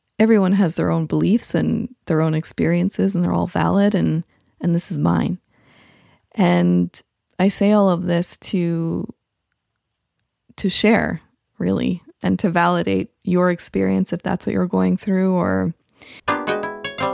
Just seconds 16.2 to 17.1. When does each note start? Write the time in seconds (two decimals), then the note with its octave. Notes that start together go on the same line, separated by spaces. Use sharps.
16.28 A#3 B3 D4 F4 G4 B4
16.47 G#3 F#4 B4 D#5 G5
16.63 E4
16.84 C#5
16.98 G3 C4 F5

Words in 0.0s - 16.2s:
everyone has their own beliefs and their own experiences and they're all valid and and this is mine. And I say all of this to to share, really, and to validate your experience if that's what you're going through or